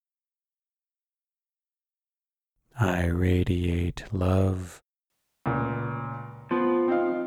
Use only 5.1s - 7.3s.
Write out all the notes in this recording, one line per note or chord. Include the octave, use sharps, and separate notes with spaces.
C#2 A#2
F3 B3
C4 D#4 F5